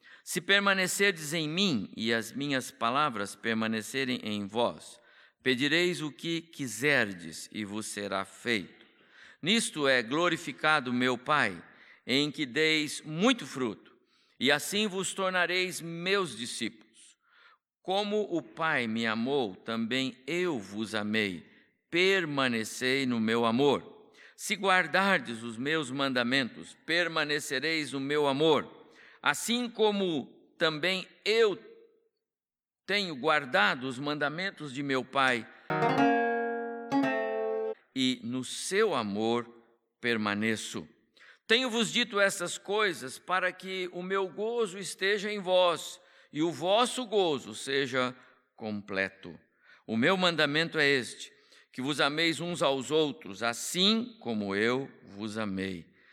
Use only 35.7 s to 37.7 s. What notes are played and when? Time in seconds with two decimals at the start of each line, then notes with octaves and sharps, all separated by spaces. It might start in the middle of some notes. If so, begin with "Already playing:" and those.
Already playing: D#3 F#3
35.82 A#3
35.89 C4
35.98 A#3 C#4
36.92 C#4
37.03 A3 C4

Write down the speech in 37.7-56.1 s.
e no seu amor permaneço. Tenho-vos dito essas coisas para que o meu gozo esteja em vós e o vosso gozo seja completo. O meu mandamento é este: que vos ameis uns aos outros, assim como eu vos amei.